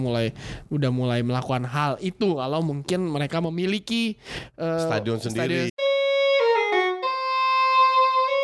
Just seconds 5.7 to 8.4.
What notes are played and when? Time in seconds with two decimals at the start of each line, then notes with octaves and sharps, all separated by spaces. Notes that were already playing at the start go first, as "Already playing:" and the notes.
5.78 C#5
6.40 A#4
6.56 G#4
6.72 F#4
7.03 C5
8.28 C#5